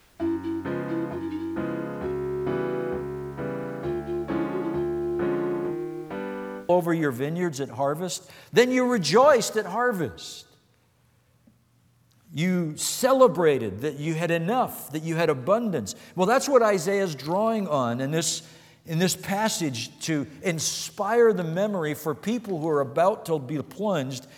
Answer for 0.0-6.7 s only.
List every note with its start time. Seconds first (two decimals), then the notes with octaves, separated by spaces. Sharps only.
0.20 F#2 E4
0.43 E4
0.65 C#3 F3 G#3 B3 F4
0.88 E4
1.11 F#2 F4
1.20 E4
1.30 D#4
1.39 E4
1.56 C#3 F3 G#3 B3
2.01 C#2 F#4
2.46 C#3 E3 G3 B3
2.92 C#2
3.38 C#3 E3 G3 B3
3.83 D2 F4
4.06 F4
4.28 D3 F3 G#3 C#4 E4
4.51 F#4
4.63 E4
4.73 D2 F4
5.19 D3 F3 G#3 C#4
5.65 D#3
6.10 G3 B3 D4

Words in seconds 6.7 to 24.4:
over your vineyards at harvest, then you rejoiced at harvest. You celebrated that you had enough, that you had abundance. Well, that's what Isaiah is drawing on in this in this passage to inspire the memory for people who are about to be plunged